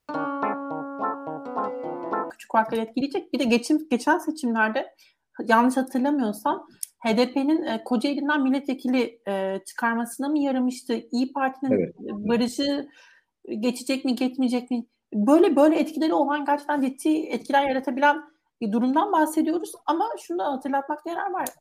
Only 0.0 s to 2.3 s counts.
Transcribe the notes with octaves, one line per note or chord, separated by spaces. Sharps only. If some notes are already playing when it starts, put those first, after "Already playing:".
D4
D#3 C#4
G#3 C4 F4 A4
D#3
G#3 C4 F4 A4
D#3
B3
G#3 C4 F4 A4
B3
D#3 F3
E3
G#3 C4 F4 A4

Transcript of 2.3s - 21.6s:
Küçük farklar etkileyecek. Bir de geçim, geçen seçimlerde yanlış hatırlamıyorsam HDP'nin e, Kocaeli'nden milletvekili e, çıkarmasına mı yaramıştı? İyi Parti'nin evet. barışı geçecek mi, geçmeyecek mi? Böyle böyle etkileri olan gerçekten ciddi etkiler yaratabilen bir durumdan bahsediyoruz ama şunu da hatırlatmakta yarar var.